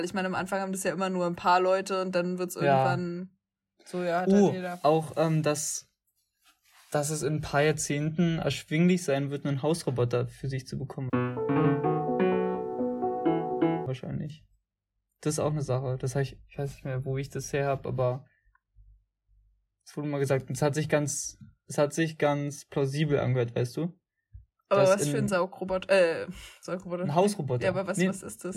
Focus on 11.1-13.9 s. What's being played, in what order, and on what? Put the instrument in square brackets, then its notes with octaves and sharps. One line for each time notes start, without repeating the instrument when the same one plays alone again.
[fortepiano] B2 [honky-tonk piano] B3
[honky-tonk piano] A4
[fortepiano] C#3
D#3
[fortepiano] C#3 [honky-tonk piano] A4
[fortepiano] D#3 [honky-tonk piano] F#4
[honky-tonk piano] B3
[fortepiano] F#3
[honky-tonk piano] A4
A4
B3
F#4
[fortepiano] E3 [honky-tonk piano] A4
[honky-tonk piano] F#4
[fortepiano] E3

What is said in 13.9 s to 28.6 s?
wahrscheinlich. Das ist auch eine Sache. Das habe ich, ich weiß nicht mehr, wo ich das her habe, aber es wurde mal gesagt, es hat sich ganz, es hat sich ganz plausibel angehört, weißt du? Aber was für in- ein Saugroboter, äh, Saugroboter. Ein Hausroboter. Ja, aber was, Nee, was ist das?